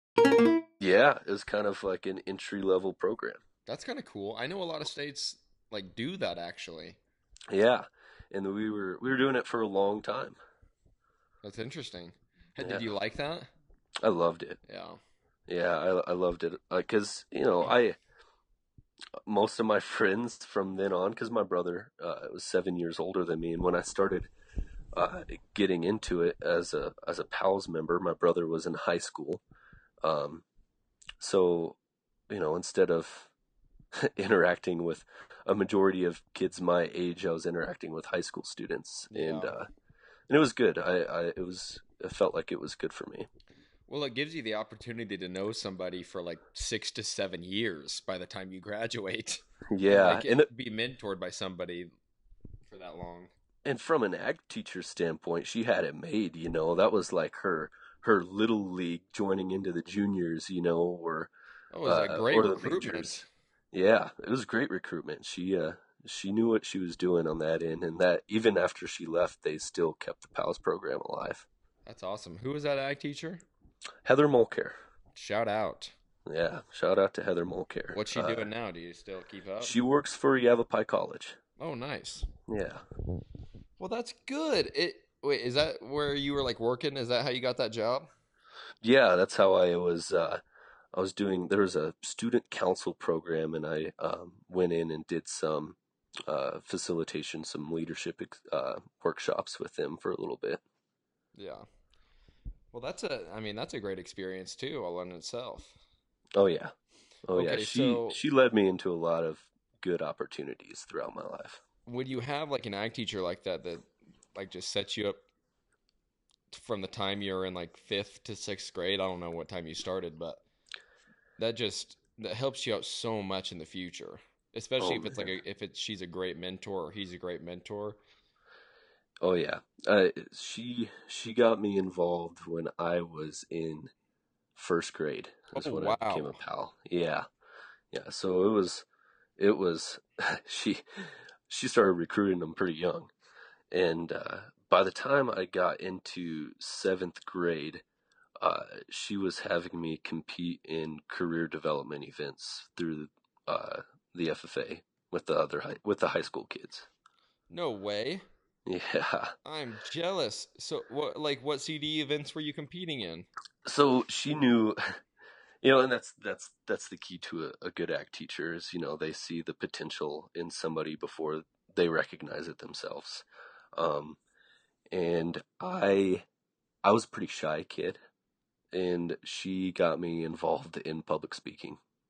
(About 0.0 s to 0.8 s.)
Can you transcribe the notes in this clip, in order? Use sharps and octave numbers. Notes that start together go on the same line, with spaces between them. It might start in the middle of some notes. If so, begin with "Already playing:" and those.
A#4
C#4
A#4
A#3
E4